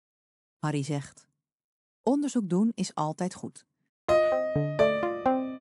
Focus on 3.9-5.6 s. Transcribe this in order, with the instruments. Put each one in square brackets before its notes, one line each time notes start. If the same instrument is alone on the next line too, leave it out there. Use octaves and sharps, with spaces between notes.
[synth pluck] F4 [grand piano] D#5
[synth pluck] C4
D3
[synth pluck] A3 [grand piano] D5
[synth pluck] F4
C4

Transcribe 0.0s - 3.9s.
Harry zegt: Onderzoek doen is altijd goed,